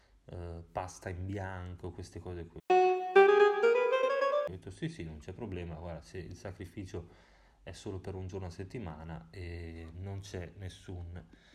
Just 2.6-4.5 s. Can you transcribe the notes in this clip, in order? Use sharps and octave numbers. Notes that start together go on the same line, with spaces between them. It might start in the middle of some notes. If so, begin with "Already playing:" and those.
F#4
G4
G#4
G#4
A#4
B4
C5
C5
C#5
C#5
D5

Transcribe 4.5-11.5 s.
Ho detto sì sì, non c'è problema, guarda, se il sacrificio è solo per un giorno a settimana e non c'è nessun